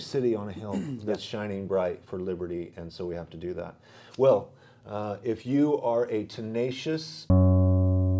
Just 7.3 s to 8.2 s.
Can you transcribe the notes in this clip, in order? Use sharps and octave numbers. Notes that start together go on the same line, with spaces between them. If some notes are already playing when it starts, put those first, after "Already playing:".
Already playing: F#2